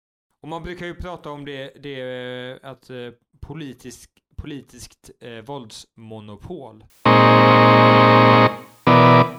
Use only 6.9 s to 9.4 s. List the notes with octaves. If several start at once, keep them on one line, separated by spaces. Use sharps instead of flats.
A#2 G#3 C4 D#4 A#5 C#6
B2 E3 B3 A#4 D5